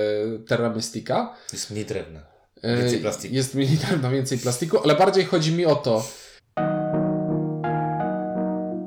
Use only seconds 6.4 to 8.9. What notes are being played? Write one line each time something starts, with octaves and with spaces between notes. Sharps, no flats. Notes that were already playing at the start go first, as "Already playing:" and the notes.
D#3 F#3 A#3 D#4 D#5 F#5
D#3 F#3 A#3 D#4
D#3 A#3 F4
D#3 A#3 F4 F5 G#5
F#3 A#3 D#4 D#5 F#5
F#3 A#3 D#4
F4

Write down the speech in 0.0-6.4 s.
Terra Mystica. Jest mniej drewna, E, więcej plastiku. Jest mniej na więcej plastiku, ale bardziej chodzi mi o to,